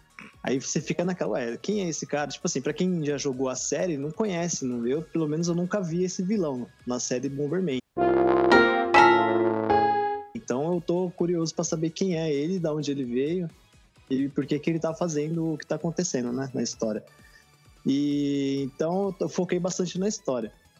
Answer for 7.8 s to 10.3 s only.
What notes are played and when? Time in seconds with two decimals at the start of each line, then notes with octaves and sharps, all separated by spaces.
7.97 C2 F4
8.52 A#3 C4 G4 A#4
8.94 A2 C#4 A4 A#4 E6 B6
9.70 G#4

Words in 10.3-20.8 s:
Então eu tô curioso para saber quem é ele, da onde ele veio e por que que ele tá fazendo o que tá acontecendo, né, na história. E então eu foquei bastante na história.